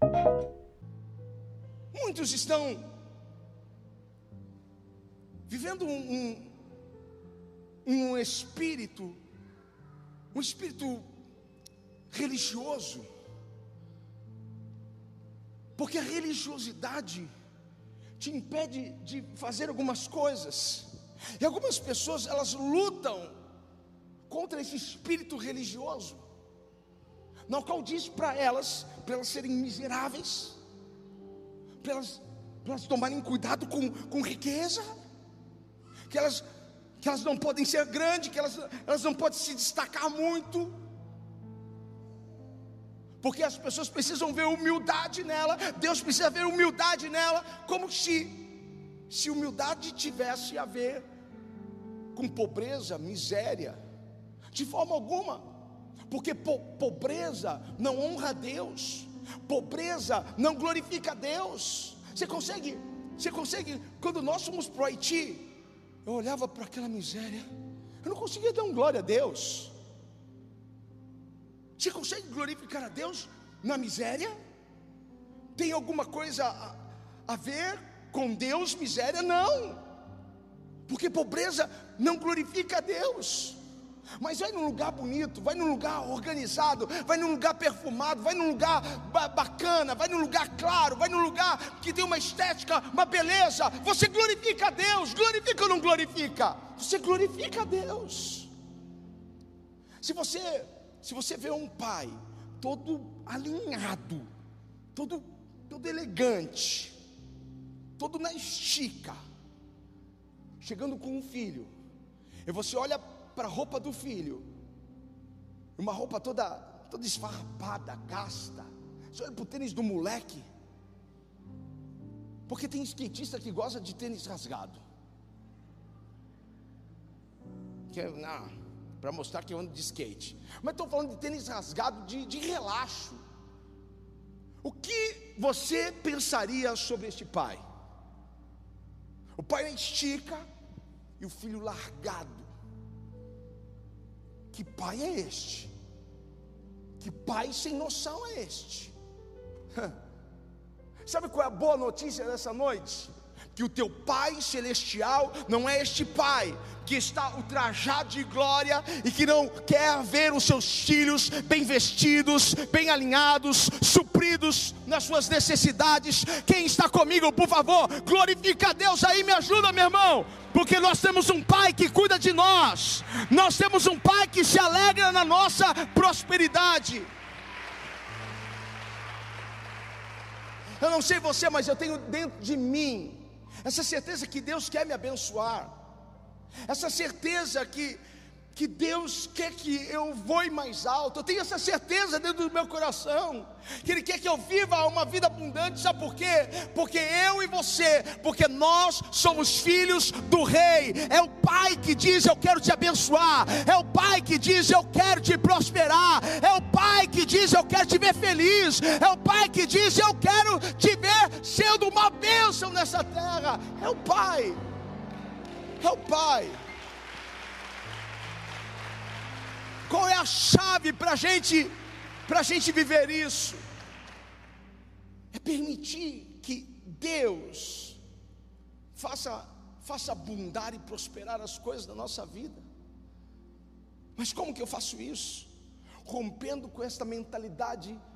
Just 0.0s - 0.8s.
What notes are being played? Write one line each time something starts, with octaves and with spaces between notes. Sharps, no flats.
C#2 D#5
F5
B4 D#5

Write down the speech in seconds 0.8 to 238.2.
muitos estão vivendo um, um, um espírito, um espírito religioso, porque a religiosidade te impede de fazer algumas coisas. E algumas pessoas elas lutam contra esse espírito religioso, no qual diz para elas, para elas serem miseráveis, para elas, elas tomarem cuidado com, com riqueza, que elas, que elas não podem ser grandes, que elas, elas não podem se destacar muito, porque as pessoas precisam ver humildade nela, Deus precisa ver humildade nela, como se, se humildade tivesse a ver com pobreza, miséria, de forma alguma, porque po pobreza não honra a Deus, pobreza não glorifica a Deus. Você consegue, você consegue, quando nós fomos para o Haiti, eu olhava para aquela miséria, eu não conseguia dar um glória a Deus. Você consegue glorificar a Deus na miséria? Tem alguma coisa a, a ver com Deus, miséria? Não, porque pobreza não glorifica a Deus. Mas vai num lugar bonito, vai num lugar organizado, vai num lugar perfumado, vai num lugar bacana, vai num lugar claro, vai num lugar que tem uma estética, uma beleza. Você glorifica a Deus, glorifica ou não glorifica? Você glorifica a Deus. Se você se você vê um pai todo alinhado, todo, todo elegante, todo na estica, chegando com um filho, e você olha para a roupa do filho, uma roupa toda, toda esfarrapada, gasta, você olha para o tênis do moleque, porque tem skatista que gosta de tênis rasgado. Que, não, para mostrar que eu ando de skate. Mas estou falando de tênis rasgado de, de relaxo. O que você pensaria sobre este pai? O pai estica e o filho largado. Que pai é este? Que pai sem noção é este? Sabe qual é a boa notícia dessa noite? Que o teu Pai celestial não é este Pai que está ultrajado de glória e que não quer ver os seus filhos bem vestidos, bem alinhados, supridos nas suas necessidades. Quem está comigo, por favor, glorifica a Deus aí, me ajuda, meu irmão, porque nós temos um Pai que cuida de nós, nós temos um Pai que se alegra na nossa prosperidade. Eu não sei você, mas eu tenho dentro de mim essa certeza que Deus quer me abençoar, essa certeza que que Deus quer que eu voe mais alto. Eu tenho essa certeza dentro do meu coração, que Ele quer que eu viva uma vida abundante. Sabe por quê? Porque eu e você, porque nós somos filhos do Rei. É o Pai que diz: Eu quero te abençoar. É o Pai que diz: Eu quero te prosperar. É o Pai que diz: Eu quero te ver feliz. É o Pai que diz: Eu quero te ver sendo uma bênção nessa terra. É o Pai. É o Pai. Qual é a chave para gente, a gente viver isso? É permitir que Deus faça, faça abundar e prosperar as coisas da nossa vida. Mas como que eu faço isso? Rompendo com esta mentalidade